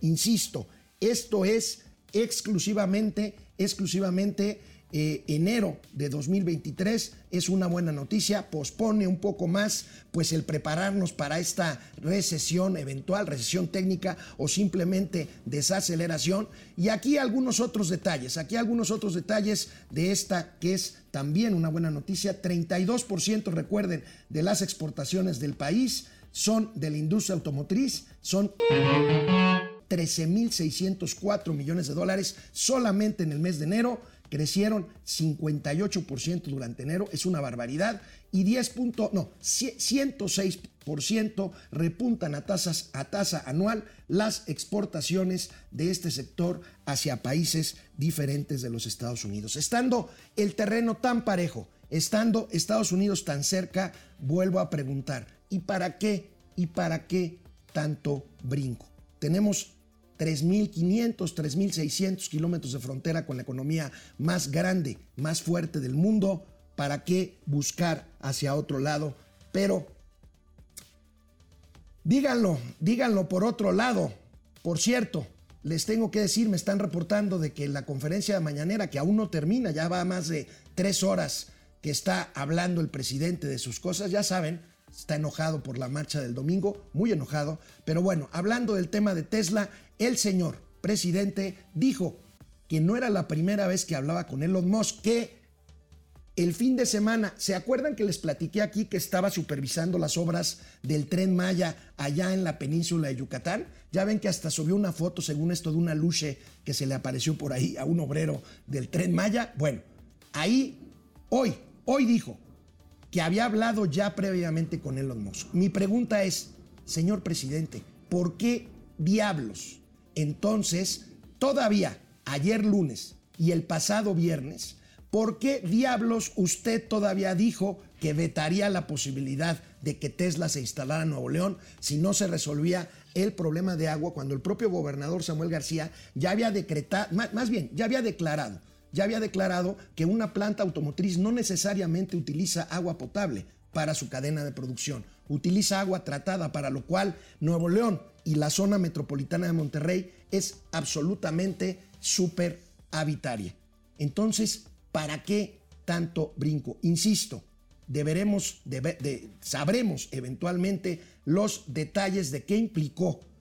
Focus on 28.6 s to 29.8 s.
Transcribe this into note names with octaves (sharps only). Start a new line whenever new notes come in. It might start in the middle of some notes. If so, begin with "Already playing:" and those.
Already playing: A#4
C#3
C#3
D3 A4
D#3
F#3